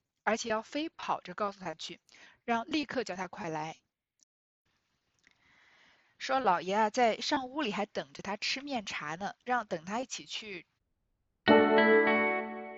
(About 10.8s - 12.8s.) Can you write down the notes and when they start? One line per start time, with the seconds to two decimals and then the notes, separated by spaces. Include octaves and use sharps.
11.48 A3 D4 F#4 A4
11.78 E4
12.07 F#4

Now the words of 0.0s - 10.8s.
而且要飞跑着告诉他去，让立刻叫他快来，说老爷啊在上屋里还等着他吃面茶呢，让等他一起去。